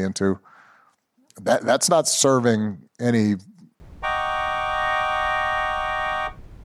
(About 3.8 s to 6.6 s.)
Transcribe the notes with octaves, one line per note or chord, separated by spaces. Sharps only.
D#5 F#5 G5 A#5 C#6 D6